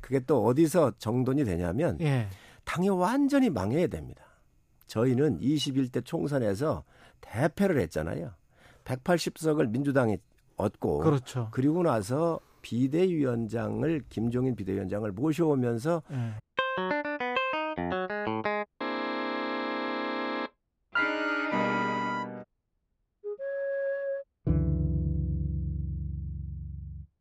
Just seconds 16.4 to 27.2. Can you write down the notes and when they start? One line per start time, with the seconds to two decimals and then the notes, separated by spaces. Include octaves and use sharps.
16.59 C5
16.78 F#3
16.91 D4
17.05 D4
17.20 B3
17.36 C5
17.53 D#4
17.78 F2
17.92 F#3
18.10 G#3
18.27 A2
18.45 G#3
18.81 A#3 C4 D4 E4 G#4 C5
20.95 D4 D#4 G#4 B5 F6 F#6 B6 C7
21.51 B2 G3 A#3 B5
23.24 G#4
23.38 C#5
24.47 C#2 F#2 D3 E3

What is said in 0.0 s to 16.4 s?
그게 또 어디서 정돈이 되냐면 예. 당이 완전히 망해야 됩니다. 저희는 21대 총선에서 대패를 했잖아요. 180석을 민주당이 얻고 그렇죠. 그리고 나서 비대위원장을 김종인 비대위원장을 모셔오면서 네.